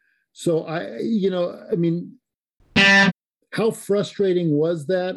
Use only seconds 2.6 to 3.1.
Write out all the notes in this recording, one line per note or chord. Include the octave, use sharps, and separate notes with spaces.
G3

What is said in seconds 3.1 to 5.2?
how frustrating was that?